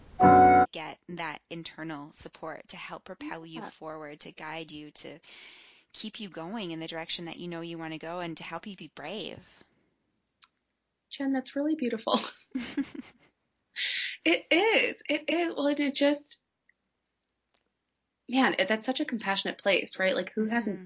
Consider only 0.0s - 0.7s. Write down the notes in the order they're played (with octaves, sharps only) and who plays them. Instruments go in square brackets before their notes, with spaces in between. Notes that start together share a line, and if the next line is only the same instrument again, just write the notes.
[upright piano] F#2 D3 B3 F#4 [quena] F#5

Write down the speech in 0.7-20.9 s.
get that internal support to help propel yeah. you forward, to guide you, to keep you going in the direction that you know you want to go, and to help you be brave. Jen, that's really beautiful. it is. It is. Well, and it just, man, it, that's such a compassionate place, right? Like, who mm-hmm. hasn't